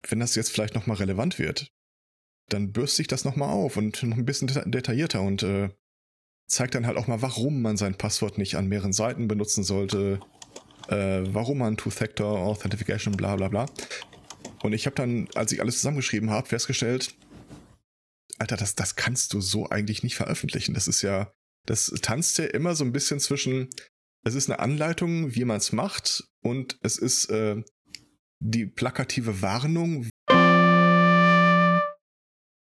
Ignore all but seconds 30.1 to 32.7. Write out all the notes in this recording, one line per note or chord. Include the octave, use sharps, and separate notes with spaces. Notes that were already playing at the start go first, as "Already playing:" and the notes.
F3 C4 C5 D5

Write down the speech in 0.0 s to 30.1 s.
wenn das jetzt vielleicht nochmal relevant wird, dann bürste ich das nochmal auf und noch ein bisschen deta detaillierter und äh, zeigt dann halt auch mal, warum man sein Passwort nicht an mehreren Seiten benutzen sollte, äh, warum man Two-Factor Authentication, bla bla bla. Und ich habe dann, als ich alles zusammengeschrieben habe, festgestellt, Alter, das, das kannst du so eigentlich nicht veröffentlichen. Das ist ja, das tanzt ja immer so ein bisschen zwischen, es ist eine Anleitung, wie man es macht, und es ist äh, die plakative Warnung,